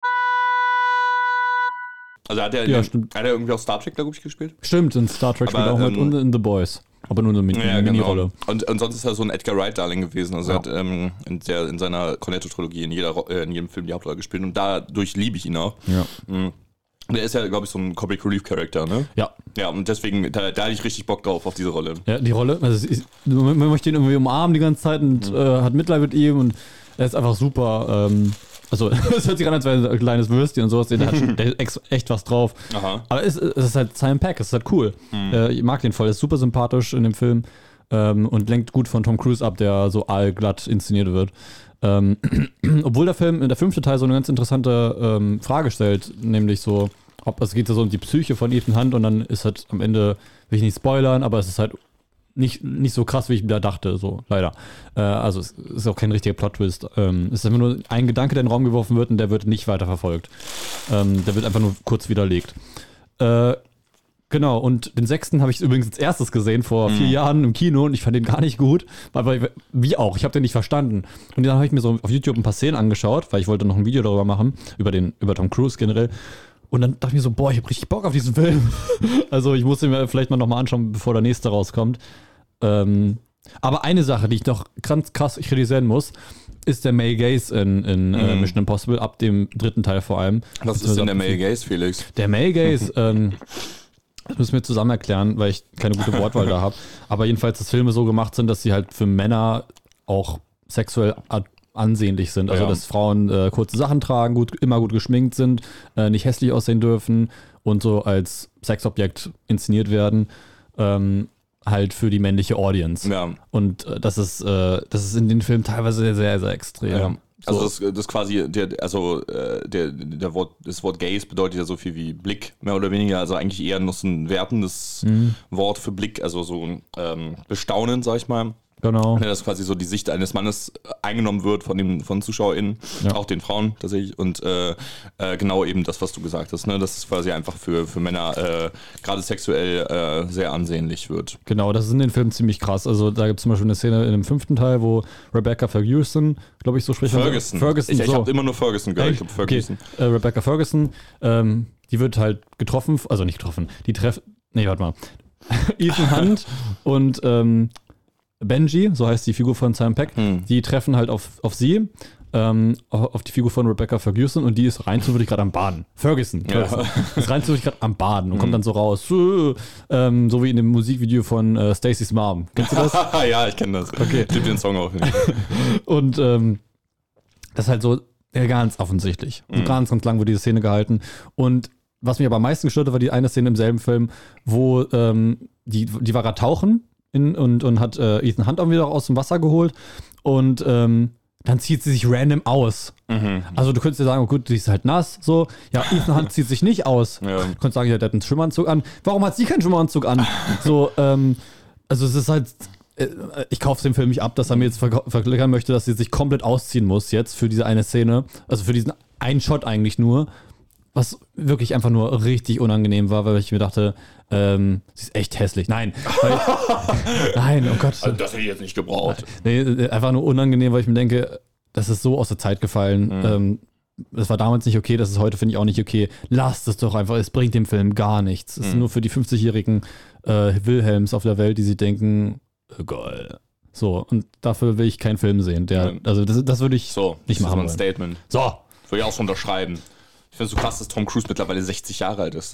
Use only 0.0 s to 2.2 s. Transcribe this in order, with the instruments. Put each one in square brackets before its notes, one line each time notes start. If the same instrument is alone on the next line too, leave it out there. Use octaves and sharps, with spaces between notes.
[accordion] B5 F#6